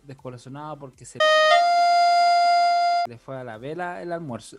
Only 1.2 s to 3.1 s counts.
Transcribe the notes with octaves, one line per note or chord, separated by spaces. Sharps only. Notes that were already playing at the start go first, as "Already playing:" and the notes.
Already playing: D#5
F5